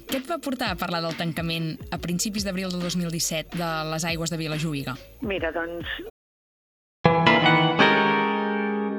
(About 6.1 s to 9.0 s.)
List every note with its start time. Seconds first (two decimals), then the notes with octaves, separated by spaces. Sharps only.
7.05 E3
7.27 D3 E3 A#3 F4 E5 B5
7.42 D#3 E3 F#5
7.79 G#3 C#4 G4 A4 A#4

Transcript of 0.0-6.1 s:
Què et va portar a parlar del tancament a principis d'abril del 2017 de les aigües de Vilajuïga? Mira, doncs